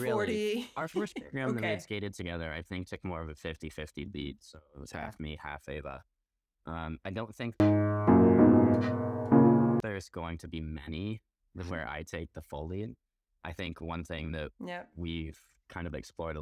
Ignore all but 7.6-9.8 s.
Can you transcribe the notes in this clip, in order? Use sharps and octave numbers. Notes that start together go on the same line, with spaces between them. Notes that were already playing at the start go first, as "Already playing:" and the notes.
Already playing: G#2
F#2 A#2
G#2 B2
A#2 C#3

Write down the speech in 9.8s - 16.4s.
there's going to be many where I take the full lead. I think one thing that Yeah. we've kind of explored a